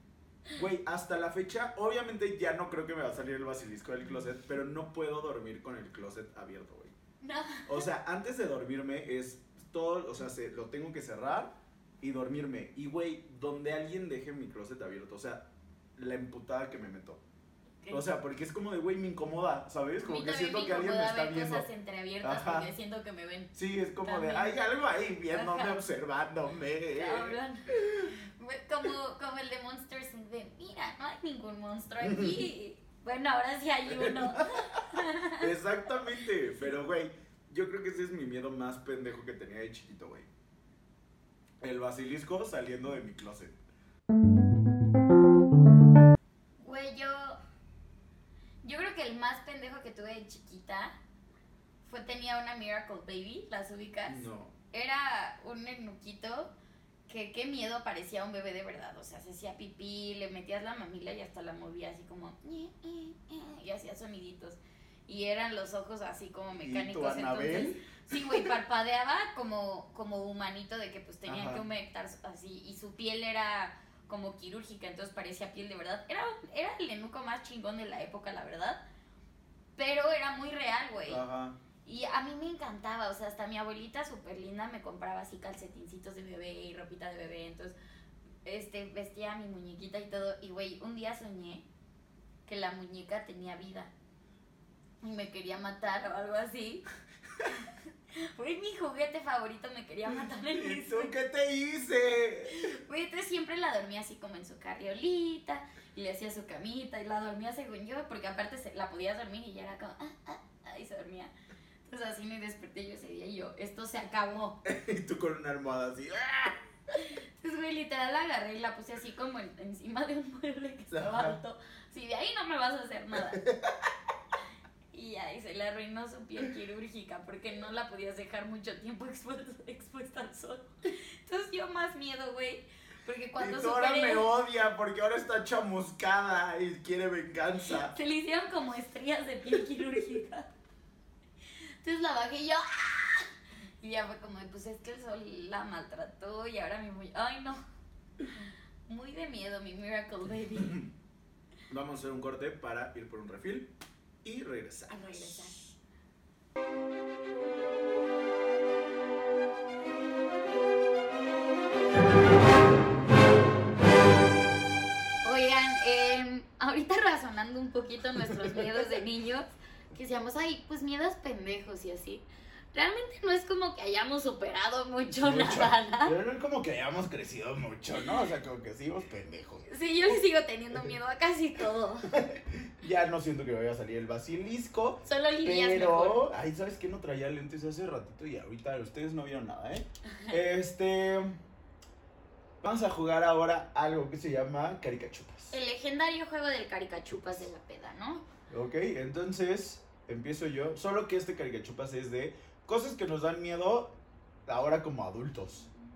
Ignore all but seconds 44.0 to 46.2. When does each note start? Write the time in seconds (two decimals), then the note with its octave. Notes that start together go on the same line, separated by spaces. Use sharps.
44.09 A3
44.23 G2
44.37 B3
44.52 A2
44.66 B3
44.80 A2
44.94 C4
45.10 F3
45.24 C4
45.37 C4
45.52 D3
45.66 A3
45.81 D3
45.95 D4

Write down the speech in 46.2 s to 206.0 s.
Güey, yo. Yo creo que el más pendejo que tuve de chiquita fue tenía una Miracle Baby, ¿las ubicas? No. Era un enuquito que qué miedo parecía un bebé de verdad. O sea, se hacía pipí, le metías la mamila y hasta la movía así como. Y hacía soniditos. Y eran los ojos así como mecánicos. ¿Y tu? Entonces, sí, güey, parpadeaba como, como humanito de que pues tenían Ajá. que humectar así. Y su piel era como quirúrgica, entonces parecía piel de verdad. Era, era el enuco más chingón de la época, la verdad. Pero era muy real, güey. Ajá. Y a mí me encantaba, o sea, hasta mi abuelita súper linda me compraba así calcetincitos de bebé y ropita de bebé, entonces, este, vestía a mi muñequita y todo, y güey, un día soñé que la muñeca tenía vida y me quería matar o algo así. Fue mi juguete favorito, me quería matar en mi ¿Y tú qué te hice? Güey, entonces siempre la dormía así como en su carriolita y le hacía su camita y la dormía según yo, porque aparte se, la podías dormir y ya era como, ah, ah, ah, y se dormía. Entonces así me desperté yo ese día y yo, esto se acabó. Y tú con una almohada así. ¡ah! Entonces, güey, literal la agarré y la puse así como en- encima de un mueble que estaba alto. Sí, de ahí no me vas a hacer nada. Y ya, y se le arruinó su piel quirúrgica porque no la podías dejar mucho tiempo expuesta, expuesta al sol. Entonces yo más miedo, güey. Porque cuando y tú ahora superé- me odia porque ahora está chamuscada y quiere venganza. Se le hicieron como estrías de piel quirúrgica. Entonces la bajé y yo. ¡ah! Y ya fue como, de, pues es que el sol la maltrató y ahora mi muy. Ay, no. Muy de miedo, mi Miracle Baby. Vamos a hacer un corte para ir por un refil y regresar. A regresar. Oigan, eh, ahorita razonando un poquito nuestros miedos de niños, que decíamos, ay, pues miedos pendejos y así. Realmente no es como que hayamos superado mucho, nada, ¿no? Pero no es como que hayamos crecido mucho, ¿no? O sea, como que seguimos pendejos. Sí, yo le sigo teniendo miedo a casi todo. Ya no siento que vaya a salir el basilisco. Solo mejor. Pero, ay, ¿sabes qué? No traía lentes hace ratito y ahorita ustedes no vieron nada, ¿eh? Este. Vamos a jugar ahora algo que se llama caricachupas. El legendario juego del caricachupas de la peda, ¿no? Ok, entonces empiezo yo. Solo que este caricachupas es de cosas que nos dan miedo ahora como adultos.